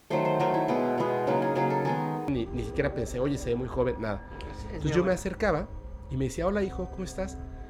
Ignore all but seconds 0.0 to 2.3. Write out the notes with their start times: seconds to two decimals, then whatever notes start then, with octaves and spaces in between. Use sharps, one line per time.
0.10 D#3 F#3 A3 C5
0.25 C5
0.40 D#3 F#3 A3 A#4
0.54 E4
0.68 B2 G#3 B3
0.98 B2 G#3 B3
1.27 C#3 F#3 A#3 D#4
1.42 G#4
1.55 C#3 F#3 A#3 G#4
1.70 A4
1.85 D#3 G#3 B3 G#4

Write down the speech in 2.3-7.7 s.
ni, ni siquiera pensé, oye, se ve muy joven, nada. Entonces yo me acercaba y me decía, hola hijo, ¿cómo estás?